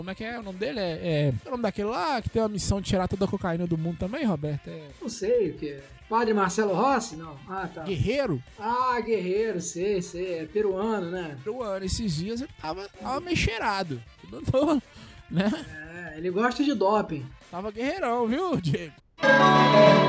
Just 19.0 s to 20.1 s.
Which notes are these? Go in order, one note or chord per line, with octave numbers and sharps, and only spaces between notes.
D3 A3 C4 E4
F#4
B3
G3
F#3